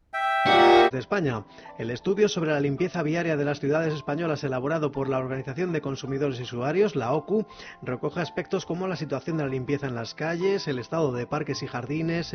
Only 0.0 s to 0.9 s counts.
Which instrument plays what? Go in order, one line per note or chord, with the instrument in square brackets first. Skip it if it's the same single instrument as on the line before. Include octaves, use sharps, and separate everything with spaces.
[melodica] E5 G5
[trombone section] A#2 [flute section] D#4 G4 [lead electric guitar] F#4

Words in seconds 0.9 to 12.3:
de España. El estudio sobre la limpieza viaria de las ciudades españolas elaborado por la Organización de Consumidores y Usuarios, la OCU, recoge aspectos como la situación de la limpieza en las calles, el estado de parques y jardines,